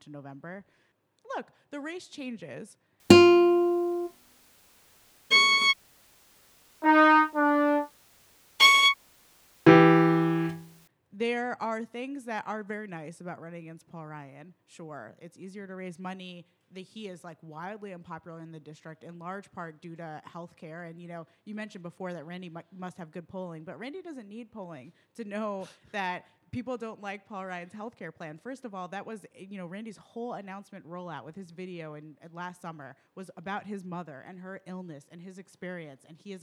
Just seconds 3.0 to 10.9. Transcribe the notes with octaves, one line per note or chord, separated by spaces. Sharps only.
F4
C#6
D#4
D4
C#6
E3 G4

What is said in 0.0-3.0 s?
to November. Look, the race changes.